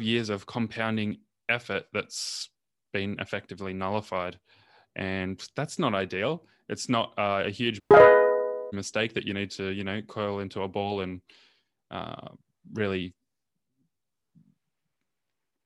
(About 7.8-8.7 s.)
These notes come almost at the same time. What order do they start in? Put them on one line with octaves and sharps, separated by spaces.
G#4 F5 D#5 B4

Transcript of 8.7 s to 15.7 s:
mistake that you need to, you know, coil into a ball and uh, really